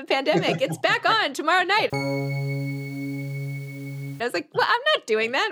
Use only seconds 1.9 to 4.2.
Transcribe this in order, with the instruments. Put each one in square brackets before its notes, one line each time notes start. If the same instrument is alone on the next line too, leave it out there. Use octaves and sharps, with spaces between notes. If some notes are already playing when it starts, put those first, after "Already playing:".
[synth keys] C#3 C#7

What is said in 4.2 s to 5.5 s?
I was like, well, I'm not doing that.